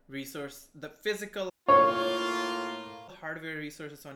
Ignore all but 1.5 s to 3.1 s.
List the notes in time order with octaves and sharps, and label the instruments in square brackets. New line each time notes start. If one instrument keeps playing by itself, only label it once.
[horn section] A2 A#3 F4 [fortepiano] C#5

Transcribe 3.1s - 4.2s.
hardware resources on